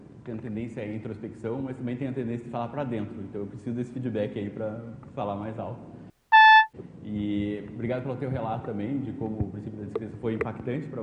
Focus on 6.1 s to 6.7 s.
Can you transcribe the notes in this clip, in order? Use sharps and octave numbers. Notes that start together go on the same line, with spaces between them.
A5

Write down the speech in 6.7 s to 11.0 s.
E obrigado pelo teu relato também de como o princípio da descrença foi impactante para